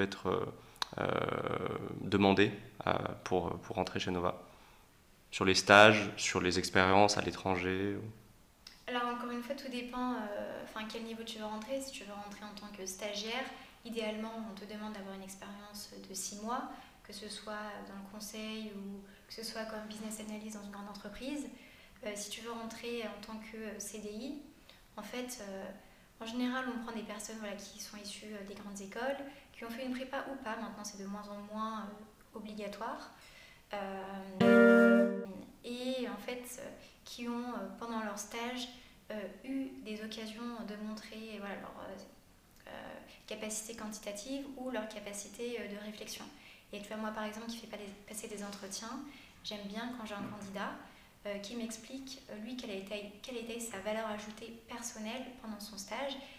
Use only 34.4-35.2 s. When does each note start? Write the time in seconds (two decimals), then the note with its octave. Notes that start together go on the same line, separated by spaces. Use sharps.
34.41 G3 A#3 A#4 D5